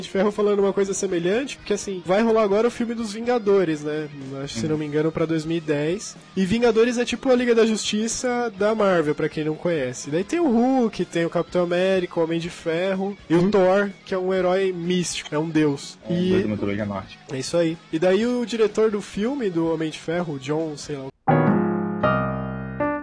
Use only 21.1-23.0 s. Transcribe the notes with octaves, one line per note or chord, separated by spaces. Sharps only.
A#1 D#3 B3 F#4 C#5
G#2 F3
C2 D#5 D6 F6
D4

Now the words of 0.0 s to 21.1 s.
de Ferro falando uma coisa semelhante, porque assim, vai rolar agora o filme dos Vingadores, né? Acho que se não me engano pra 2010. E Vingadores é tipo a Liga da Justiça da Marvel, pra quem não conhece. Daí tem o Hulk, tem o Capitão América, o Homem de Ferro e o Thor, que é um herói místico, é um deus. É um doido da E mitologia nórdica. é isso aí. E daí o diretor do filme do Homem de Ferro, o John, sei lá o